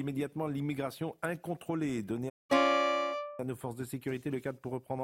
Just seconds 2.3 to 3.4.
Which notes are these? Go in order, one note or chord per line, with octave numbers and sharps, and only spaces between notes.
C#4 F4 D5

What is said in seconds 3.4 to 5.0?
à nos forces de sécurité le cadre pour reprendre